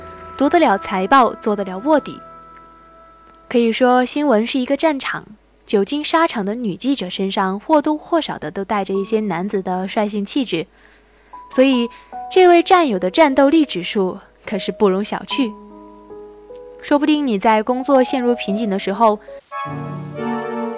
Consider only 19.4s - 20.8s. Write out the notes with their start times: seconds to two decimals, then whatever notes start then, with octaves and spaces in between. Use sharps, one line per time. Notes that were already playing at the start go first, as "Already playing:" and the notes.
19.51 D5 E5 G#5 C#6
19.65 F#2 A#2 D3
20.14 A#3 F#4 A4 A#4 D5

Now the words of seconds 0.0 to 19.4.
读得了财报，做得了卧底。可以说，新闻是一个战场，久经沙场的女记者身上或多或少的都带着一些男子的率性气质，所以。这位战友的战斗力指数可是不容小觑。说不定你在工作陷入瓶颈的时候，